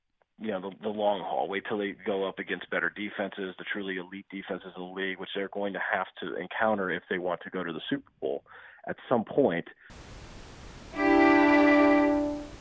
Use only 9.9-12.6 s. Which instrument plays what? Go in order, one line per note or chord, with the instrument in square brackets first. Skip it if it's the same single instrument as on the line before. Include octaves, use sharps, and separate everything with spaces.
[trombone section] D4 [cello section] E4 G4